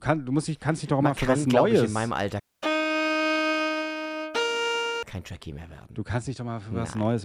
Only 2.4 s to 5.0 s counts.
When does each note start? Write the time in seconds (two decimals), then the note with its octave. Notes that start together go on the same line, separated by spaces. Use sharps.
2.63 D#4
4.35 A#4